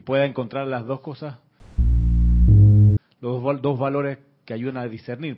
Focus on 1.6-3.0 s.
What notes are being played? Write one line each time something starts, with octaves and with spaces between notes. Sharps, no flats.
A#1
G#2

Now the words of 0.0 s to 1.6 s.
pueda encontrar las dos cosas,